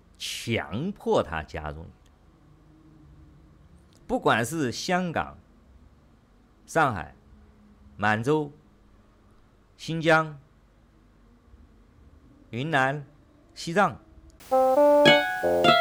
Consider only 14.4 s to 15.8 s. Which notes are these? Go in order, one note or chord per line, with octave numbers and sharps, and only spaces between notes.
C4
D4
F#5 G#5
F2
E5 F5